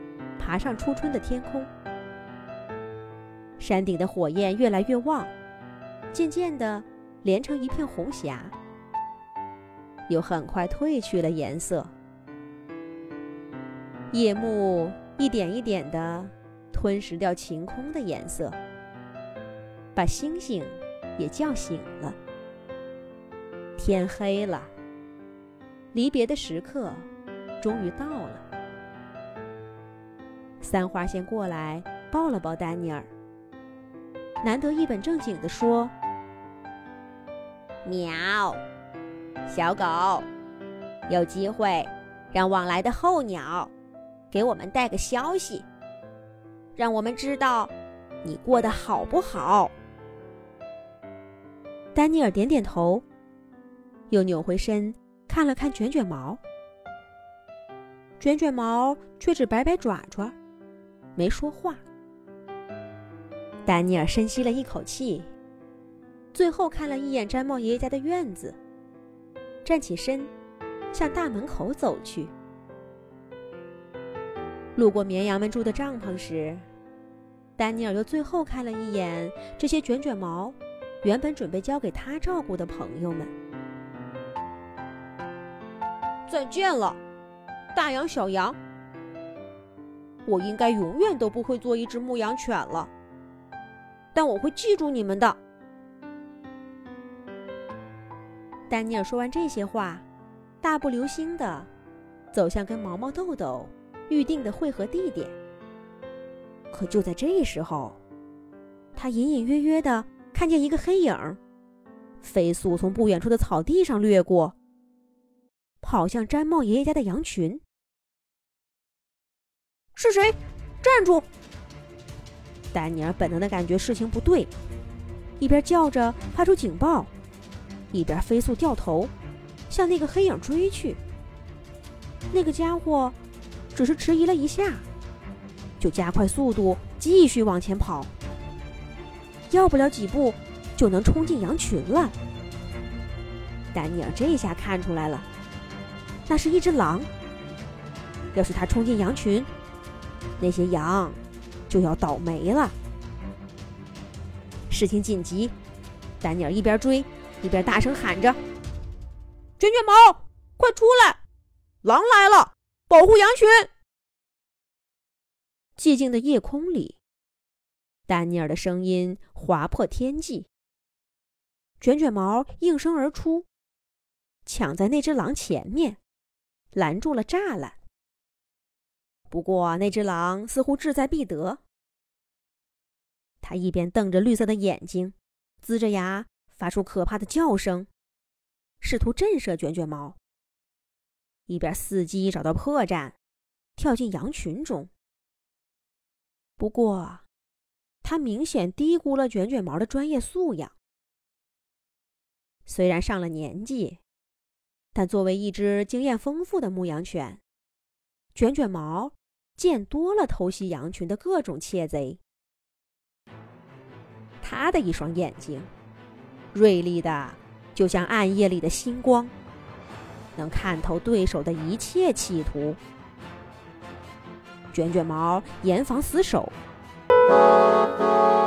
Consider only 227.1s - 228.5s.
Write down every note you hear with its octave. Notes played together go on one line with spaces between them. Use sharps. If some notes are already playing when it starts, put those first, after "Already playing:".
Already playing: A4 B4
F#3 A3 C#4 G#4
F#3 A3 C#4 G#4